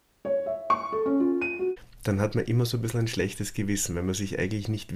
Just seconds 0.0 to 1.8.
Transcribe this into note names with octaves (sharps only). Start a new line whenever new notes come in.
C#5
E5
C#6
A4
C#4
F4
D#7
F#4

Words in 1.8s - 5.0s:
dann hat man immer so ein bisschen ein schlechtes Gewissen, wenn man sich eigentlich nicht